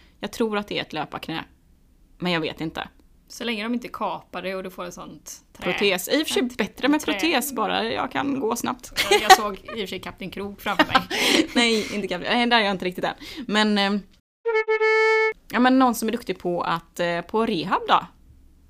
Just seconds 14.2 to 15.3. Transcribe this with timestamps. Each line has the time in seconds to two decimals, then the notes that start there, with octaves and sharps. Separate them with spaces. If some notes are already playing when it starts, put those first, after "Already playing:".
14.45 A#4
14.53 A4
14.67 A4
14.79 A4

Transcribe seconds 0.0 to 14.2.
jag tror att det är ett löparknä. Men jag vet inte. Så länge de inte kapar det och du får ett sånt trä. Protes. I och för sig bättre med trä. protes bara jag kan gå snabbt. Jag såg i och för sig Kapten Krok framför mig. Nej, inte kapten. Nej, där är jag inte riktigt än. Men, eh,